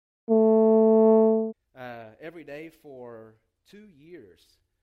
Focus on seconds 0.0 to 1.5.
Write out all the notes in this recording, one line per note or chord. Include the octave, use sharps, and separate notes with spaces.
A3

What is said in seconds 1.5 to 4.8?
uh, every day for two years,